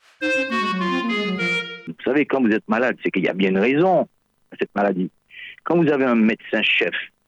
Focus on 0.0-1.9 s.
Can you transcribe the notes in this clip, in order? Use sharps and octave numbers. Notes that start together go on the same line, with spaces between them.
D#4 C5
C#4
A#3 F#4
G#3
F#3
F4
C4
A#3
G#4
G#3
F#3
F3 A#4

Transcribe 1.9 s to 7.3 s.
Vous savez, quand vous êtes malade, c'est qu'il y a bien une raison à cette maladie. Quand vous avez un médecin-chef,